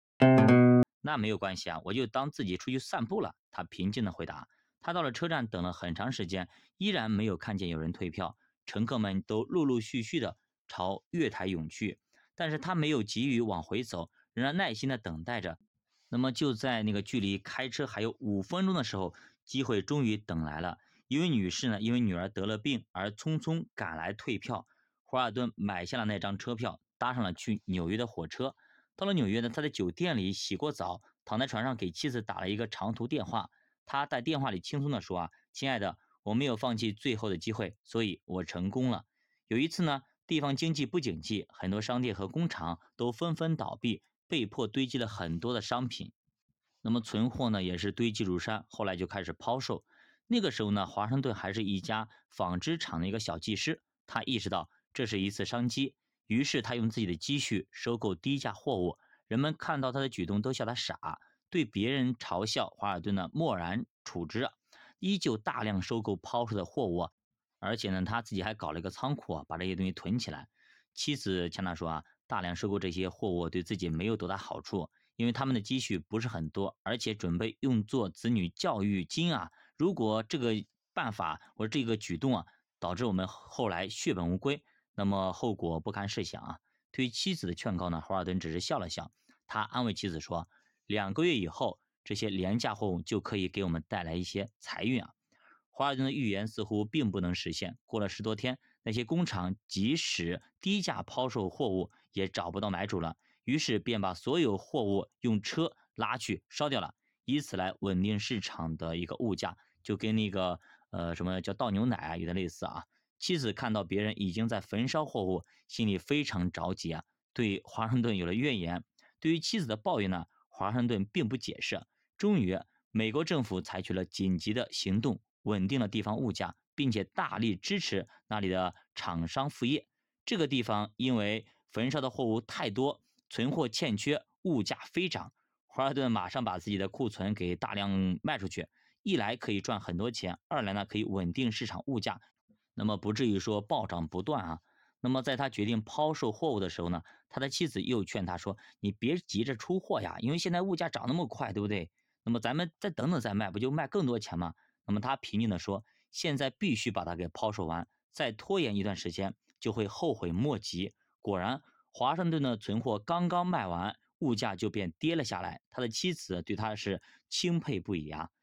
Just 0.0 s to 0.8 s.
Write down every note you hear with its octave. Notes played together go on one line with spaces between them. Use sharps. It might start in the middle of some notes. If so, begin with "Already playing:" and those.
C3
A2
B2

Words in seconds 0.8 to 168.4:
那没有关系啊，我就当自己出去散步了。他平静的回答。他到了车站，等了很长时间，依然没有看见有人退票，乘客们都陆陆续续的朝月台涌去。但是他没有急于往回走，仍然耐心的等待着。那么就在那个距离开车还有五分钟的时候，机会终于等来了。一位女士呢，因为女儿得了病而匆匆赶来退票。华尔顿买下了那张车票，搭上了去纽约的火车。到了纽约呢，他在酒店里洗过澡，躺在床上给妻子打了一个长途电话。他在电话里轻松的说：“啊，亲爱的，我没有放弃最后的机会，所以我成功了。有一次呢。”地方经济不景气，很多商店和工厂都纷纷倒闭，被迫堆积了很多的商品。那么存货呢，也是堆积如山。后来就开始抛售。那个时候呢，华盛顿还是一家纺织厂的一个小技师。他意识到这是一次商机，于是他用自己的积蓄收购低价货物。人们看到他的举动都笑他傻，对别人嘲笑华尔顿呢漠然处之，依旧大量收购抛售的货物。而且呢，他自己还搞了一个仓库啊，把这些东西囤起来。妻子向他说啊，大量收购这些货物对自己没有多大好处，因为他们的积蓄不是很多，而且准备用作子女教育金啊。如果这个办法或者这个举动啊，导致我们后来血本无归，那么后果不堪设想啊。对于妻子的劝告呢，华尔顿只是笑了笑，他安慰妻子说，两个月以后，这些廉价货物就可以给我们带来一些财运啊。华尔顿的预言似乎并不能实现。过了十多天，那些工厂即使低价抛售货物，也找不到买主了。于是便把所有货物用车拉去烧掉了，以此来稳定市场的一个物价，就跟那个呃什么叫倒牛奶啊有点类似啊。妻子看到别人已经在焚烧货物，心里非常着急啊，对华盛顿有了怨言。对于妻子的抱怨呢，华盛顿并不解释。终于，美国政府采取了紧急的行动。稳定了地方物价，并且大力支持那里的厂商副业。这个地方因为焚烧的货物太多，存货欠缺，物价飞涨。华尔顿马上把自己的库存给大量卖出去，一来可以赚很多钱，二来呢可以稳定市场物价，那么不至于说暴涨不断啊。那么在他决定抛售货物的时候呢，他的妻子又劝他说：“你别急着出货呀，因为现在物价涨那么快，对不对？那么咱们再等等再卖，不就卖更多钱吗？”那么他平静地说：“现在必须把它给抛售完，再拖延一段时间就会后悔莫及。”果然，华盛顿的存货刚刚卖完，物价就便跌了下来。他的妻子对他是钦佩不已啊。